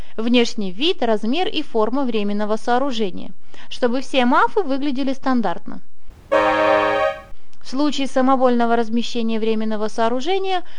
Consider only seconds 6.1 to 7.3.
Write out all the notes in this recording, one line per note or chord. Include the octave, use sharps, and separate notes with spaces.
G#2 C#5 D#5 G5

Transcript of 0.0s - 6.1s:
внешний вид, размер и форма временного сооружения, чтобы все мафы выглядели стандартно.